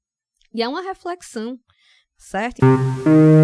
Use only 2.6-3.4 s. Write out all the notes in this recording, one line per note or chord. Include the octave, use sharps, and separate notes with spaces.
C3
D#3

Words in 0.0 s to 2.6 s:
E é uma reflexão, certo?